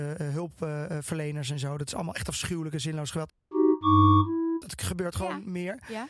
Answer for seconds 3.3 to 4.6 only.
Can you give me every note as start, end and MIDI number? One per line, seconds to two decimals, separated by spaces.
3.53 3.72 63
3.53 3.72 66
3.53 3.72 67
3.83 4.20 43
3.83 4.20 63
3.83 4.20 85
3.83 4.20 86
4.25 4.56 64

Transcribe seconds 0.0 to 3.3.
hulpverleners en zo. Dat is allemaal echt afschuwelijk en zinloos geweld.